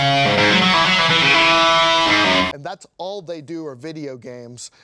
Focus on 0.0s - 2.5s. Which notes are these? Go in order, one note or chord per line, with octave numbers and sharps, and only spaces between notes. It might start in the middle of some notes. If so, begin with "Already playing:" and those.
Already playing: C#3
G#2
G#2
F#3
F#3
E3
F#3
E3
E3
C#3
E3
G#2
F#2